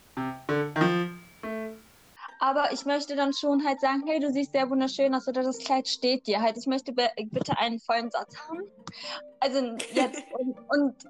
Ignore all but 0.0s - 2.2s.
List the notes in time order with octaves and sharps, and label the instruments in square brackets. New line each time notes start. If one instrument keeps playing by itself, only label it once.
[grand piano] C3
D3
D#3
F3
A3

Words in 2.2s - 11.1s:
aber ich möchte dann schon halt sagen, hey, du siehst sehr wunderschön aus oder das Kleid steht dir halt. Ich möchte be bitte einen vollen Satz haben. Also jetzt und, und